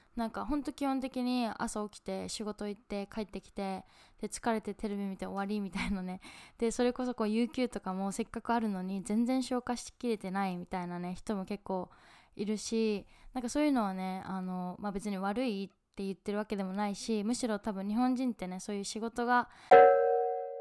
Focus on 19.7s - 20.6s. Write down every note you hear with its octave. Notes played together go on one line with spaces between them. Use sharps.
A#4 C#5 D5 F#5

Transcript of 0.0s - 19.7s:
なんかほんと基本的に朝起きて仕事行って帰ってきてで疲れてテレビ見て終わりみたいなね。でそれこそこう有給とかもせっかくあるのに全然消化しきれてないみたいなね人も結構いるしなんかそういうのはねあの、まあ、別に悪いって言ってるわけでもないしむしろ多分日本人ってねそういう仕事が